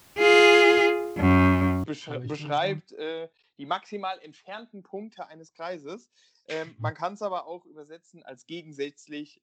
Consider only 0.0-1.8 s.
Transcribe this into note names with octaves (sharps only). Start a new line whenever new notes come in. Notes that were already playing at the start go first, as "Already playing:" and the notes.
F4 G#4
F#2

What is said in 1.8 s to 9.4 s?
Beschre beschreibt äh, die maximal entfernten Punkte eines Kreises. Ähm, man kann es aber auch übersetzen als gegensätzlich.